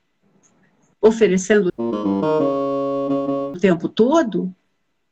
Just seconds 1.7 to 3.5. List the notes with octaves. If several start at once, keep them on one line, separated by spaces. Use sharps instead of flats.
A#2
G#2
G2
D#3
C#3
C#3
C#3